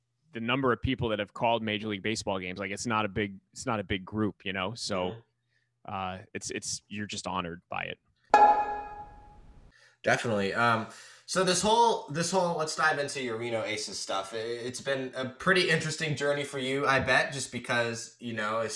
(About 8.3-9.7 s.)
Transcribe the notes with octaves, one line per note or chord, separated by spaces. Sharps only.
G#4